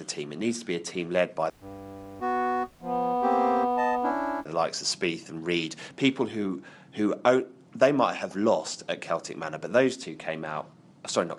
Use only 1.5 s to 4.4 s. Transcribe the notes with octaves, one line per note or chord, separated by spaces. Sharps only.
G2
B3 F#4
F3 B3
A#3 C4 G4
D#5 A5
C#4 D4 E4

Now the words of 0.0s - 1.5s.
the team, it needs to be a team led by